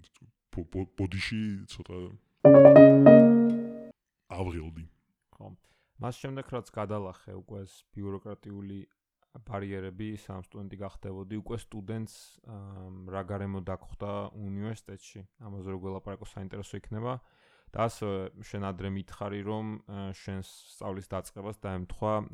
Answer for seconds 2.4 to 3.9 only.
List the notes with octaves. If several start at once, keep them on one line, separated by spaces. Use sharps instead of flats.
C#3 D5
C#5
D5
C#3 D#5
A#3 D#5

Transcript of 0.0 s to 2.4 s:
ბოდიში ცოტა